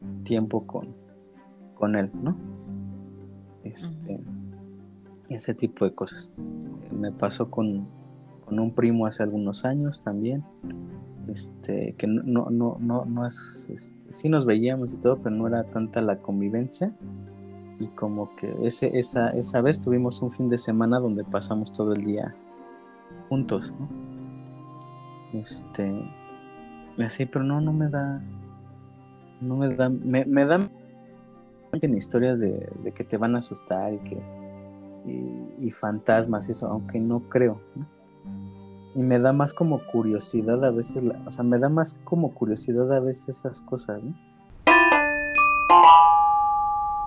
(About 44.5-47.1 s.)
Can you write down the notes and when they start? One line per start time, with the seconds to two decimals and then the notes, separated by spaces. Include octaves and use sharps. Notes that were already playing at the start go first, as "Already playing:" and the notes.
44.67 E4 F4 G4 A6 D#7
44.92 D4
45.35 D6 D#7
45.70 F4 G#5 A5 C6
45.83 G#5 B5 D6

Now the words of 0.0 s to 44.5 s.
tiempo con, con él, ¿no? Este, ese tipo de cosas. Me pasó con, con un primo hace algunos años también, este, que no, no, no, no es, este, sí nos veíamos y todo, pero no era tanta la convivencia y como que ese, esa, esa vez tuvimos un fin de semana donde pasamos todo el día juntos, ¿no? Este, así, pero no, no me da, no me da, me, me dan historias de, que te van a asustar y que, y, fantasmas y eso, aunque no creo, Y me da más como curiosidad a veces, o sea, me da más como curiosidad a veces esas cosas, ¿no?